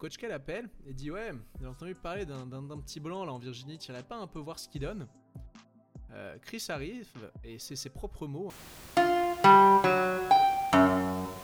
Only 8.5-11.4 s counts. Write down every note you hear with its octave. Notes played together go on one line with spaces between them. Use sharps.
F4
G3
F#3
G5
F#2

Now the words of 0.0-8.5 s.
Coach K l'appelle et dit Ouais, j'ai entendu parler d'un, petit blanc là en Virginie, tu irais pas un peu voir ce qu'il donne? Chris arrive et c'est ses propres mots.